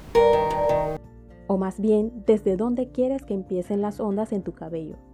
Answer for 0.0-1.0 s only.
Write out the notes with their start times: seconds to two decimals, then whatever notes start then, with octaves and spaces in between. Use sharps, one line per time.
0.15 G2 A#4
0.33 D#3
0.50 G2
0.69 D#3